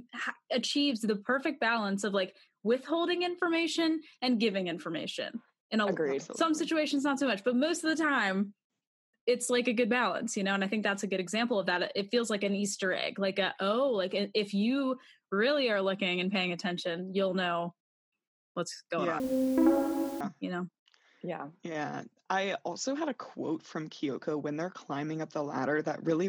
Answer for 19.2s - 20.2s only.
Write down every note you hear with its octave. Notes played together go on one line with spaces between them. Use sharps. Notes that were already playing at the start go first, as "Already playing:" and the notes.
Already playing: C4
E4
C#4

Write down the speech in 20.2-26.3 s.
on. You know. yeah. Yeah. I also had a quote from Kyoko when they're climbing up the ladder that really